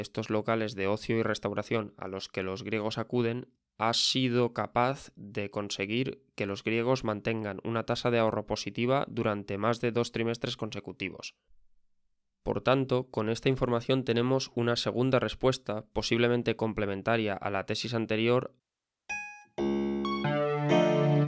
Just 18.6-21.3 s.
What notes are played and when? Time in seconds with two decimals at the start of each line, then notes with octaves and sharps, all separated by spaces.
19.10 G#5
19.58 C#2
20.05 C#6
20.24 D3
20.69 F3 A3 D#4